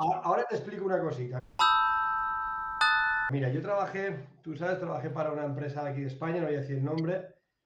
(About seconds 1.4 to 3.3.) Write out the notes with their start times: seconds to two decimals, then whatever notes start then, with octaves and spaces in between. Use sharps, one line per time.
1.59 A5 B5 D#6 E6 G6
2.81 A5 D#6 F#6 A6